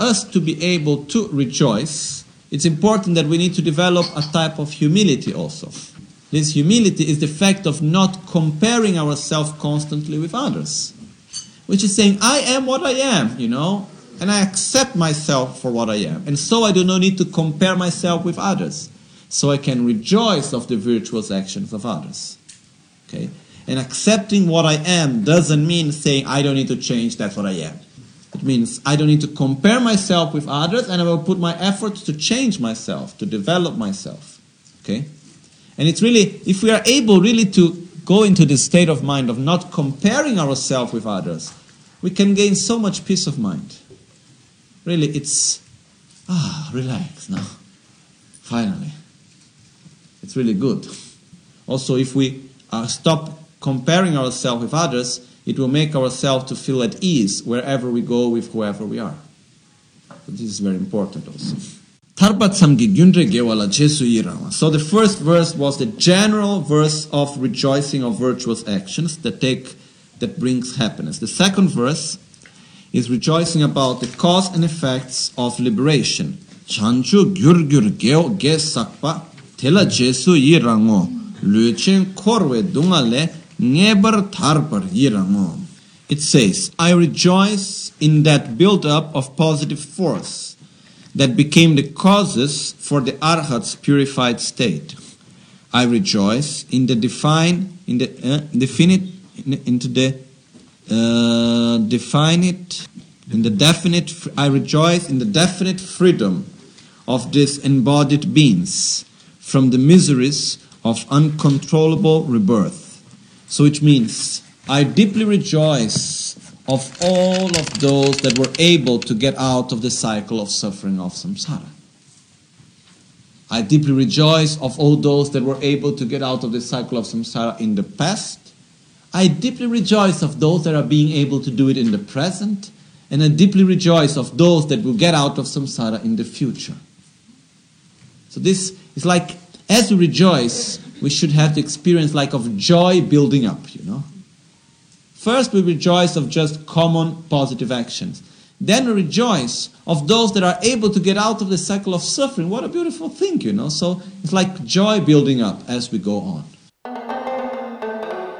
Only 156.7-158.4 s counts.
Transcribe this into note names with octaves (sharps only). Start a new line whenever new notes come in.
B3
A#3
C4 D4
C4
B3
A#3
A3
F3
F#3